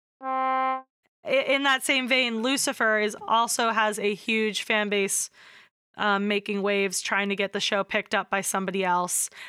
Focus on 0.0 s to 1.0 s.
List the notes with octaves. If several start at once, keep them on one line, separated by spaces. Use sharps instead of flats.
C4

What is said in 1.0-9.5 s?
in that same vein lucifer is also has a huge fan base um, making waves, trying to get the show picked up by somebody else.